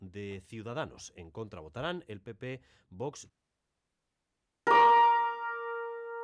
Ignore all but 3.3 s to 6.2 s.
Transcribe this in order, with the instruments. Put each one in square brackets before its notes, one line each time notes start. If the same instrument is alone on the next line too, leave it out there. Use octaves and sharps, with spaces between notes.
[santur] A#4 D6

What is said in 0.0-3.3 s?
de ciudadanos. En contra votarán el PP, Vox